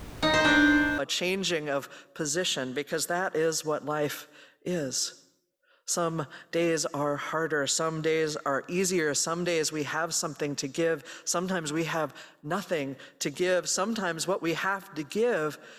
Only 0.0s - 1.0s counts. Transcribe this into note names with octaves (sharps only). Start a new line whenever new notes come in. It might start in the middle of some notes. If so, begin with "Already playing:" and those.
D#4
C5
D4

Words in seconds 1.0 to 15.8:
a changing of position, because that is what life is. Some days are harder, some days are easier, some days we have something to give, sometimes we have nothing to give, sometimes what we have to give